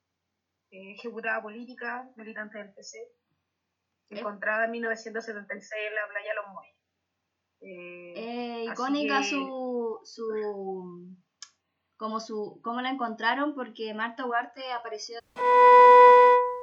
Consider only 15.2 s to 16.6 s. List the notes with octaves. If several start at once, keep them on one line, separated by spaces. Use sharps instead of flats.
B4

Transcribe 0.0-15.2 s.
eh, ejecutada política, militante del PC, encontrada en 1976 en la playa Los Moyes. Eh, icónica su, su como su cómo la encontraron porque Marta Huarte apareció